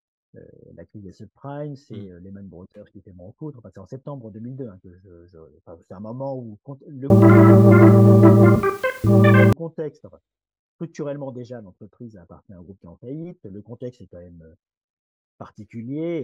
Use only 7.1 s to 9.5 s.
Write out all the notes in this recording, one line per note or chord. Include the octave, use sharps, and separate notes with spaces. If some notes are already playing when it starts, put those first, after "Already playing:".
Already playing: A2 G3
E4
F4
E4
F4
E4
E4
F4
G4
C5
A2 G3
D5
C5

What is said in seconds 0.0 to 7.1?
euh, la crise des subprimes, c'est mmh. euh, Lehman Brothers qui fait mon coût. Enfin, c'est en septembre 2002 hein, que je, je enfin, c'est un moment où le